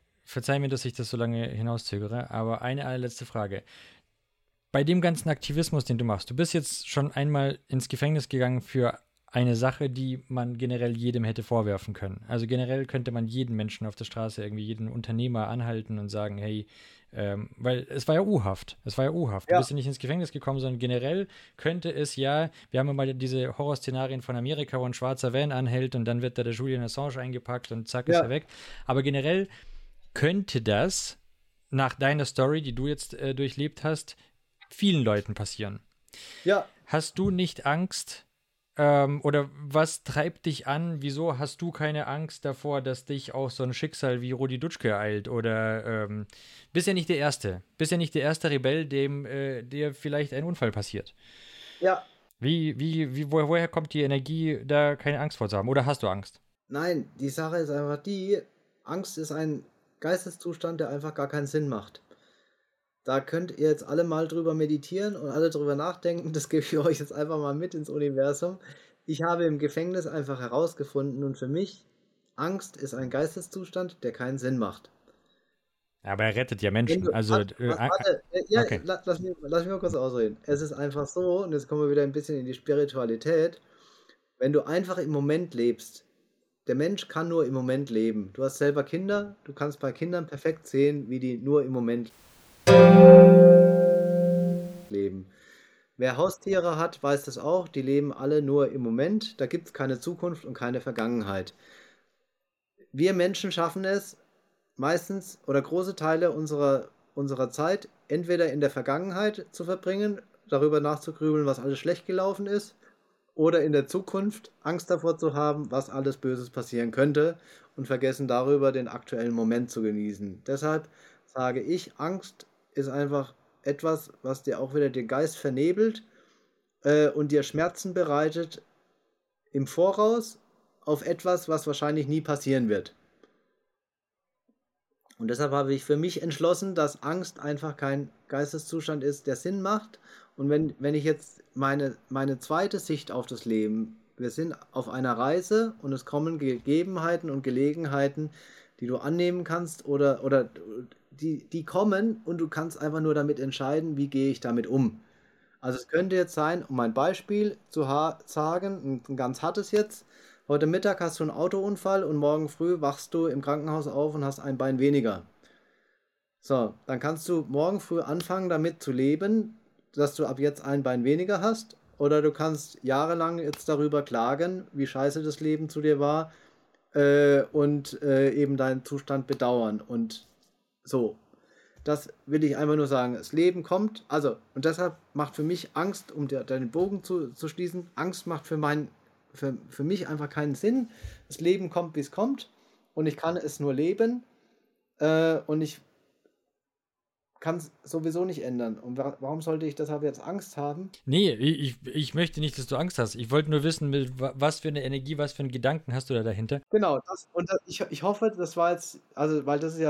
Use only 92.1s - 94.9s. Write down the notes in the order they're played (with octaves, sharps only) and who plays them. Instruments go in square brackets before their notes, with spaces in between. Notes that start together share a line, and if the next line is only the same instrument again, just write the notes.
[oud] F3 G3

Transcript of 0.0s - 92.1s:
verzeih mir, dass ich das so lange hinauszögere, aber eine allerletzte Frage. Bei dem ganzen Aktivismus, den du machst, du bist jetzt schon einmal ins Gefängnis gegangen für eine Sache, die man generell jedem hätte vorwerfen können. Also generell könnte man jeden Menschen auf der Straße, irgendwie jeden Unternehmer anhalten und sagen, hey, ähm, weil es war ja U-Haft. Es war ja U-Haft. Ja. Du bist ja nicht ins Gefängnis gekommen, sondern generell könnte es ja, wir haben ja mal diese Horrorszenarien von Amerika, wo ein schwarzer Van anhält und dann wird da der Julian Assange eingepackt und zack ja. ist er weg. Aber generell könnte das nach deiner Story, die du jetzt äh, durchlebt hast, vielen Leuten passieren. Ja. Hast du nicht Angst, ähm, oder was treibt dich an? Wieso hast du keine Angst davor, dass dich auch so ein Schicksal wie Rudi Dutschke ereilt? Oder ähm, bist ja nicht der Erste. Bist ja nicht der erste Rebell, dem äh, dir vielleicht ein Unfall passiert. Ja. Wie, wie, wie, wo, woher kommt die Energie, da keine Angst vor zu haben? Oder hast du Angst? Nein, die Sache ist einfach die, Angst ist ein Geisteszustand, der einfach gar keinen Sinn macht. Da könnt ihr jetzt alle mal drüber meditieren und alle drüber nachdenken. Das gebe ich euch jetzt einfach mal mit ins Universum. Ich habe im Gefängnis einfach herausgefunden und für mich, Angst ist ein Geisteszustand, der keinen Sinn macht. Aber er rettet ja Menschen. Du, also, warte, äh, warte, äh, ja, okay. lass, mich, lass mich mal kurz ausreden. Es ist einfach so, und jetzt kommen wir wieder ein bisschen in die Spiritualität. Wenn du einfach im Moment lebst, der Mensch kann nur im Moment leben. Du hast selber Kinder, du kannst bei Kindern perfekt sehen, wie die nur im Moment